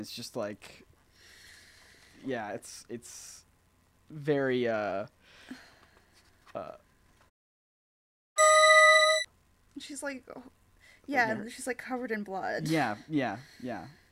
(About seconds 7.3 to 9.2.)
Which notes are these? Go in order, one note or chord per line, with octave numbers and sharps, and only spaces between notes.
D#5 D#6 B6